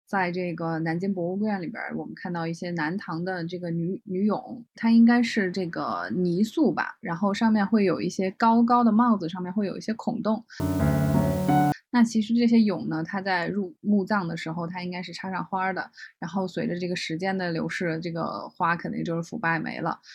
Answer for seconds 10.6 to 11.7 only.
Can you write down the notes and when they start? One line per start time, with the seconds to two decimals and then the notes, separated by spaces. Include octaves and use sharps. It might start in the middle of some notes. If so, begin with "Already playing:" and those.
Already playing: F#2 D3
10.79 D2
11.14 F#3
11.48 D3 F#5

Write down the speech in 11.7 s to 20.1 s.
那其实这些俑呢，它在入墓葬的时候，它应该是插上花的。然后随着这个时间的流逝，这个花肯定就是腐败没了，